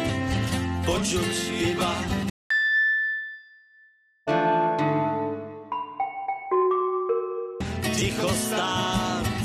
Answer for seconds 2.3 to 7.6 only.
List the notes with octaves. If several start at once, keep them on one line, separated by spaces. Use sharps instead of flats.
A6
E3 F3 A3 D4
G#2 D3
B5
G5
G5
F#4
D6
A#4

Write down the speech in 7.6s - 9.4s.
ticho stát